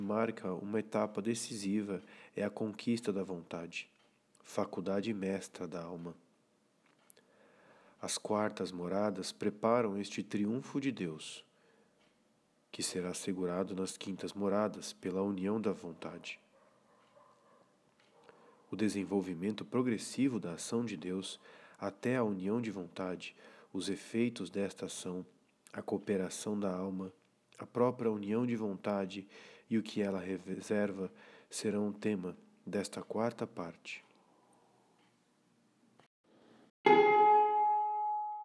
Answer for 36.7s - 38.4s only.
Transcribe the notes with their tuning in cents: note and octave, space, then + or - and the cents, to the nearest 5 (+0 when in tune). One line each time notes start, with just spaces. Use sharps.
G#4 +25